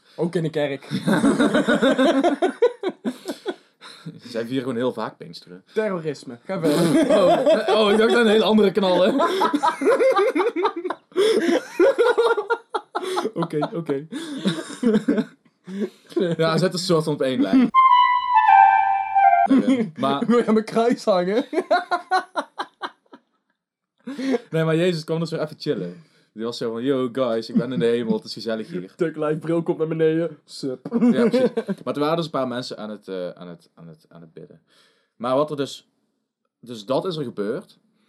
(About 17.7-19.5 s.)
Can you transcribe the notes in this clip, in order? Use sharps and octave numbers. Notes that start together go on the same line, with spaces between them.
C6
B5
A5
A5
G5
G5
F5